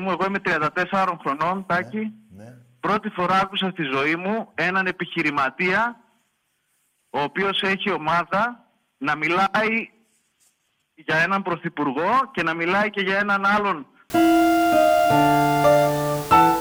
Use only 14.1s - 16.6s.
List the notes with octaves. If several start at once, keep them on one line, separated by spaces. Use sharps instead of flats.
E4 F5
D#4
D3
D5
E3 F#5 A5 E6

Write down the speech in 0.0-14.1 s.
μου, εγώ είμαι 34 χρονών, Τάκη, Ναι. πρώτη φορά άκουσα στη ζωή μου έναν επιχειρηματία ο οποίος έχει ομάδα να μιλάει για έναν πρωθυπουργό και να μιλάει και για έναν άλλον